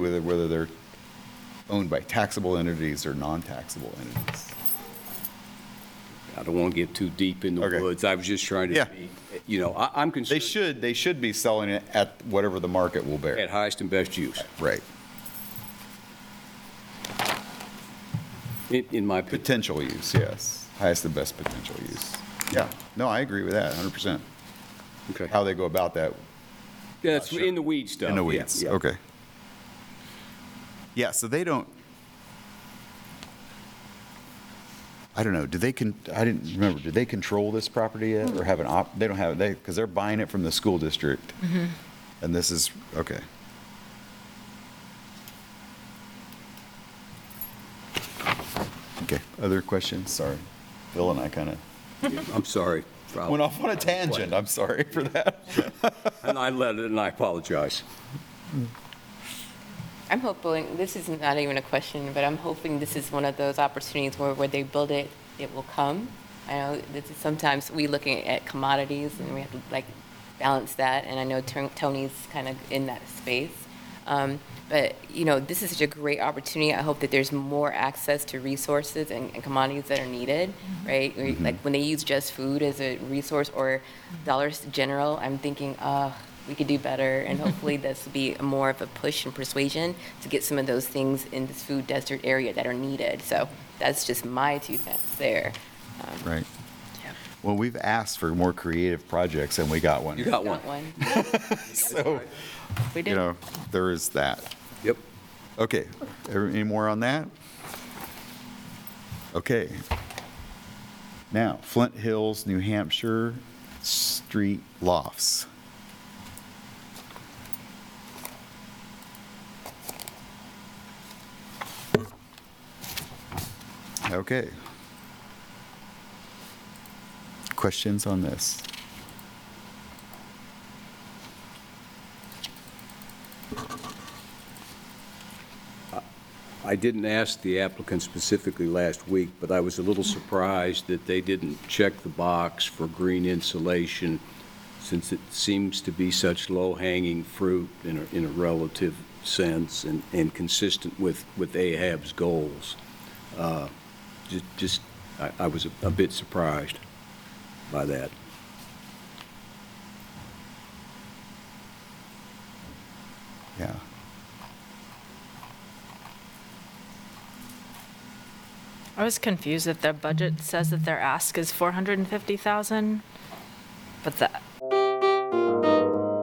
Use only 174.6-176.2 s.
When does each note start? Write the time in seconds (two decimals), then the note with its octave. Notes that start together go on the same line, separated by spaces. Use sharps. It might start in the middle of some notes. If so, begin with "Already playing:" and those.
Already playing: C3
174.71 G4
175.02 G4
175.32 A#2 F4
175.47 G#2
175.62 G2 D#4
175.78 G#2
175.93 G#2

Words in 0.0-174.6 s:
with it, whether they're owned by taxable entities or non-taxable entities. I don't want to get too deep in the Okay. woods. I was just trying to, Yeah. be- you know, I, I'm They concerned should, they should be selling it at whatever the market will bear. at highest and best use, Right. in, in my opinion. Potential use, yes. Highest and best potential use. Yeah, no, I agree with that, 100%. Okay. How they go about that Yeah, it's in the weed stuff. In the yeah, weeds, yeah. okay. Yeah, so they don't, I don't know, do they, con? I didn't remember, do they control this property yet, or have an op, they don't have, they, because they're buying it from the school district? Mm-hmm. And this is, okay. Okay, other questions? Sorry. Phil and I kind of I'm sorry. Went off on a tangent, I'm sorry for that. And I let it, and I apologize. I'm hoping, this is not even a question, but I'm hoping this is one of those opportunities where, where they build it, it will come. I know this is sometimes we looking at commodities and we have to like balance that, and I know Ton- Tony's kind of in that space. Um, But, you know, this is such a great opportunity. I hope that there's more access to resources and and commodities that are needed, right? We- Like when they use just food as a resource or Dollars General, I'm thinking, uh, we could do better, and hopefully this will be more of a push and persuasion to get some of those things in this food desert area that are needed. So that's just my two cents there. Um, Right. Yeah. Well, we've asked for more creative projects, and we got one. You got one. Got one. So, We did. you know, there is that. Okay, any more on that? Okay. Now, Flint Hills, New Hampshire, street lofts. Okay. Questions on this? I didn't ask the applicant specifically last week, but I was a little surprised that they didn't check the box for green insulation, since it seems to be such low-hanging fruit in a, in a relative sense and, and consistent with, with AHAB's goals. Uh, ju- Just, I, I was a- a bit surprised. by that. Yeah. I was confused that their budget says that their ask is 450,000, but the